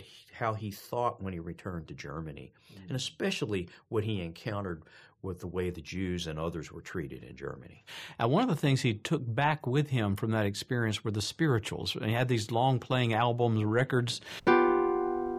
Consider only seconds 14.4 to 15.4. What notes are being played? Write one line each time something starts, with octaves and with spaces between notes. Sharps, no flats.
B3 F4 G4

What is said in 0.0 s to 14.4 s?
he, how he thought when he returned to Germany, mm-hmm. and especially what he encountered with the way the Jews and others were treated in Germany. And one of the things he took back with him from that experience were the spirituals. He had these long playing albums, records,